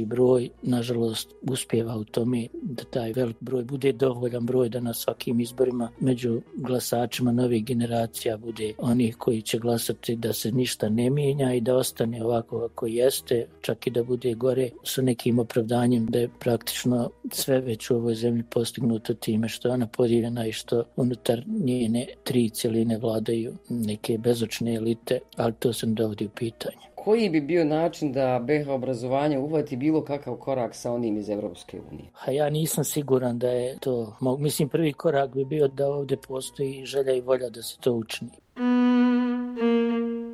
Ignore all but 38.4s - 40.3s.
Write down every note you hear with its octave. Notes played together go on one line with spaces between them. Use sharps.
B3
A#3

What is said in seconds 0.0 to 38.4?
broj, nažalost uspjeva u tome da taj velik broj bude dovoljan broj da na svakim izborima među glasačima novih generacija bude onih koji će glasati da se ništa ne mijenja i da ostane ovako kako jeste, čak i da bude gore sa nekim opravdanjem da je praktično sve već u ovoj zemlji postignuto time što je ona podijeljena i što unutar njene tri cijeline vladaju neke bezočne elite, ali to se ne dovodi u pitanje. Koji bi bio način da BH obrazovanje uvati bilo kakav korak sa onim iz Evropske unije? Ha, ja nisam siguran da je to... Mislim, prvi korak bi bio da ovdje postoji želja i volja da se to učini.